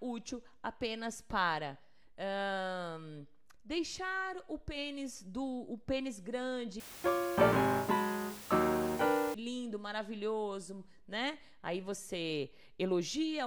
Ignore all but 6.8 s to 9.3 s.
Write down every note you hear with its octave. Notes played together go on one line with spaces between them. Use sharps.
F4 C#5 D6
A#1 A3 G4 A4 D5 F6
G#1 C3 G#5
F#3 G#3 G#4 A5 B5
D#2 F#3 D#4 D6 E6
D4 A#4 B4 G5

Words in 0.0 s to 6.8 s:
útil apenas para ahn, deixar o pênis do o pênis grande,